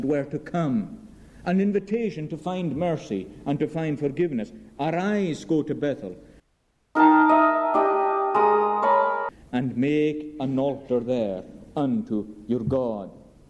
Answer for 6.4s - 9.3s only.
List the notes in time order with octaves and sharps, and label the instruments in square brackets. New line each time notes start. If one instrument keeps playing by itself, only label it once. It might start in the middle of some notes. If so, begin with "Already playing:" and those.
[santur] D#4 A#4 G5 A5
D#5 E5
D4 G4 D#5
G#3 A#4 D#6
A#4 C#5 A5 B5